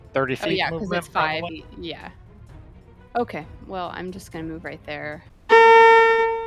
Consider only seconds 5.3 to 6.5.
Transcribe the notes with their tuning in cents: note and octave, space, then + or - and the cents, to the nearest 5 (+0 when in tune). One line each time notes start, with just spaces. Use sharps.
A#4 -45